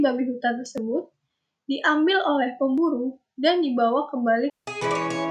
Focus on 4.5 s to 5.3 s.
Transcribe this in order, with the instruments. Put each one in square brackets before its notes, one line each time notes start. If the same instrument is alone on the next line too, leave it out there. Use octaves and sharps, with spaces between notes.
[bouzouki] G#4
E3 G#3 C#4 E4 B4
D5
C#5
C#5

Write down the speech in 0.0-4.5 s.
babi hutan tersebut diambil oleh pemburu dan dibawa kembali